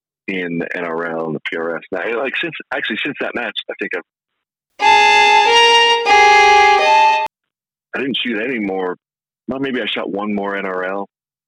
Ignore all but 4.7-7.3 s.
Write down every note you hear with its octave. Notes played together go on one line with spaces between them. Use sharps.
G#4 A5
A#4 A#5
G4 G#4
D#5 A5